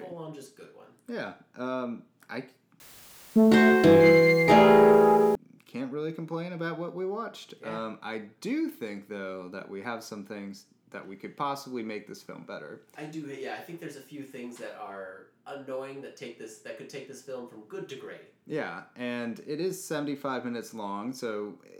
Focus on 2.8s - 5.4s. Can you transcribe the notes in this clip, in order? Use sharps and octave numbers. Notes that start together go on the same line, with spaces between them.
A3
F#4 C5
G2 E3
C7
G3 A3 G#4 A#4